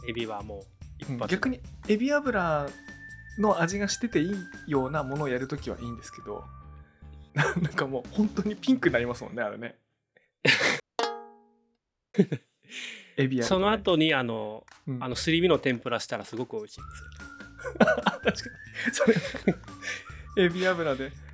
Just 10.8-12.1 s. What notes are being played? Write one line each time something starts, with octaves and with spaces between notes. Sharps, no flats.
A#3 G#4